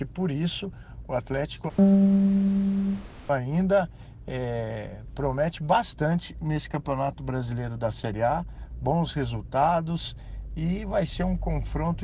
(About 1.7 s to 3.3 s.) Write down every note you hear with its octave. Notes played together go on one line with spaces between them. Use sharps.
G3